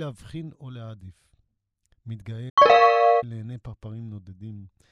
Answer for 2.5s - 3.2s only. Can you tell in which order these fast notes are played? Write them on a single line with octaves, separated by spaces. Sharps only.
C#6 D5 A#4 F5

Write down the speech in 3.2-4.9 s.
לעיני פרפרים נודדים,